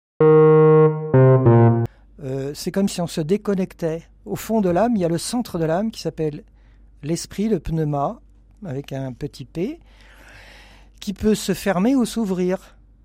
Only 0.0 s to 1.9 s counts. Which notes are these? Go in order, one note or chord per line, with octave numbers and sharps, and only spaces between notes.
D#3
C3
A#2